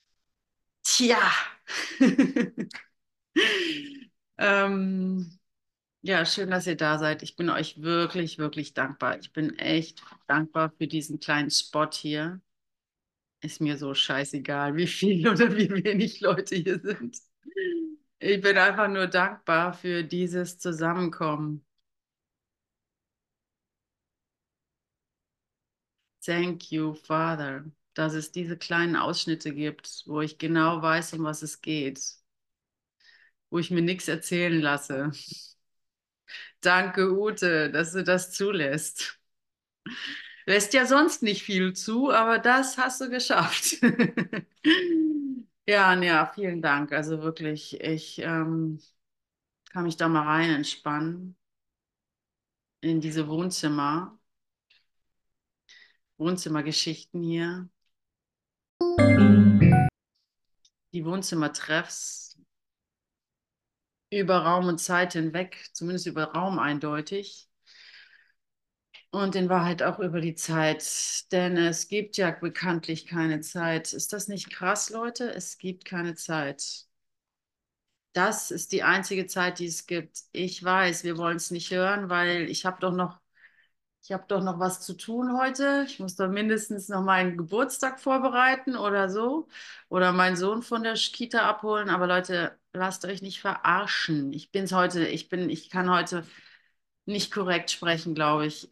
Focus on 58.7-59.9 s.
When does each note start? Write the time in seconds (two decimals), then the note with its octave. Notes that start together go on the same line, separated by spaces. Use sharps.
58.81 F4
58.98 G#2 B3 C#4 D5 G#6 C7
59.17 G#2 G3 G#3 C4
59.60 F#2 C3 D#3 F3
59.72 F#5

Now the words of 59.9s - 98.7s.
die Wohnzimmertreffs über Raum und Zeit hinweg, zumindest über Raum eindeutig. Und in Wahrheit auch über die Zeit, denn es gibt ja bekanntlich keine Zeit. Ist das nicht krass, Leute? Es gibt keine Zeit. Das ist die einzige Zeit, die es gibt. Ich weiß, wir wollen es nicht hören, weil ich habe doch noch, ich habe doch noch was zu tun heute. Ich muss doch mindestens noch meinen Geburtstag vorbereiten oder so oder meinen Sohn von der Kita abholen. Aber Leute, lasst euch nicht verarschen. Ich bin's heute, ich bin, ich kann heute nicht korrekt sprechen, glaube ich.